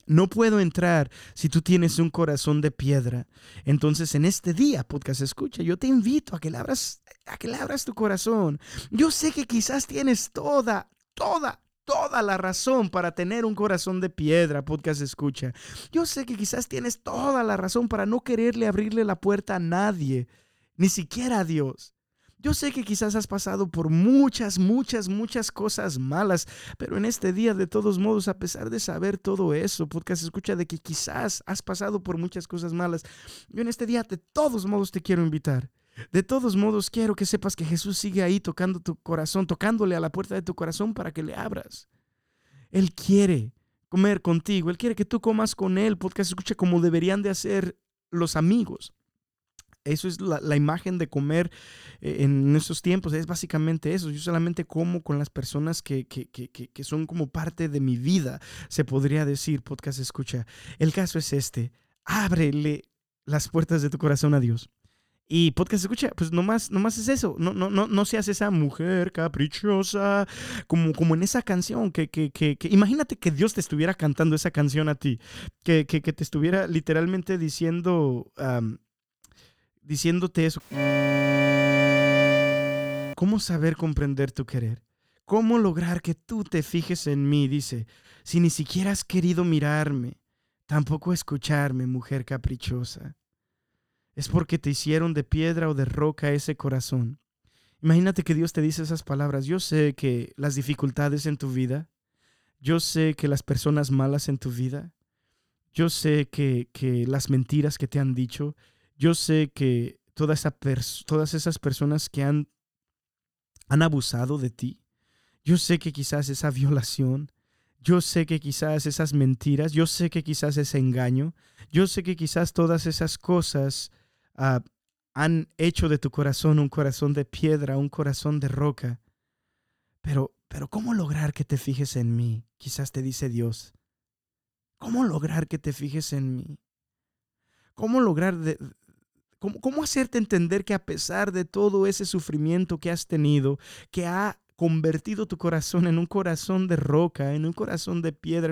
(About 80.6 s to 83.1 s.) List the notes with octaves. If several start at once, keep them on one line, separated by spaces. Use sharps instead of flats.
C#3 D5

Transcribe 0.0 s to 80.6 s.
No puedo entrar si tú tienes un corazón de piedra. Entonces, en este día, podcast escucha, yo te invito a que le abras, a que abras tu corazón. Yo sé que quizás tienes toda, toda, toda la razón para tener un corazón de piedra, podcast escucha. Yo sé que quizás tienes toda la razón para no quererle abrirle la puerta a nadie, ni siquiera a Dios. Yo sé que quizás has pasado por muchas, muchas, muchas cosas malas, pero en este día, de todos modos, a pesar de saber todo eso, podcast escucha de que quizás has pasado por muchas cosas malas, yo en este día, de todos modos, te quiero invitar de todos modos, quiero que sepas que Jesús sigue ahí tocando tu corazón, tocándole a la puerta de tu corazón para que le abras. Él quiere comer contigo, Él quiere que tú comas con Él, porque se escucha como deberían de hacer los amigos. Eso es la, imagen de comer eh, en estos tiempos, es básicamente eso. Yo solamente como con las personas que, que, que, que son como parte de mi vida, se podría decir, podcast escucha. El caso es este, ábrele las puertas de tu corazón a Dios. Y podcast escucha, pues nomás, nomás es eso. No, no, no, no seas esa mujer caprichosa, como, como en esa canción. Que, que, que, imagínate que Dios te estuviera cantando esa canción a ti. Que, que te estuviera literalmente diciendo, diciéndote eso.